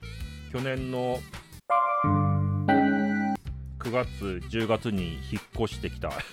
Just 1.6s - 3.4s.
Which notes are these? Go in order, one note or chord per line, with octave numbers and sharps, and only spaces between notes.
D5 F5 C6 D6
G2 D3
G#3 C#4 D#4 G5 F#6 B6